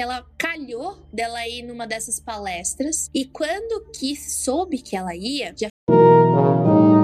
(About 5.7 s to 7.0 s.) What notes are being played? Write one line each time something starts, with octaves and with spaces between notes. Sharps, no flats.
B2 E3 F#3 A#4
C#3
A2 G3 D#4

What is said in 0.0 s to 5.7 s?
ela calhou dela ir numa dessas palestras e quando Keith soube que ela ia, já